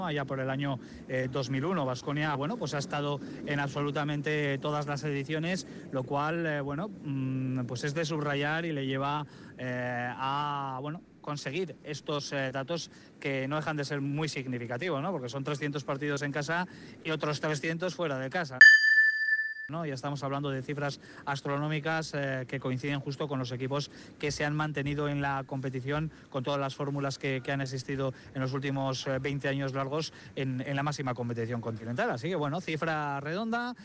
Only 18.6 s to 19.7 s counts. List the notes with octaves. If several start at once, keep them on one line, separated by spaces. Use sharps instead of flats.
A6